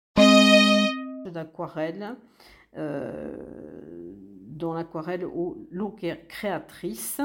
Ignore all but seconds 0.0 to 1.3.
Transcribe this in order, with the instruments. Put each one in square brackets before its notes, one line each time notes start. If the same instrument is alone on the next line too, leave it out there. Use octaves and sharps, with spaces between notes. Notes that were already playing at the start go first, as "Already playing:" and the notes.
[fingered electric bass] G#3 [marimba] C4 [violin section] D#5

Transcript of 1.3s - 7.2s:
d'aquarelle, euh, dont l'aquarelle L'eau créatrice.